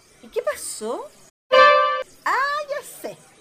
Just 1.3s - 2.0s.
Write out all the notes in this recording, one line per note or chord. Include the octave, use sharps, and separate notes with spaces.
C5 D5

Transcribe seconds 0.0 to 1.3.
¿Y qué pasó?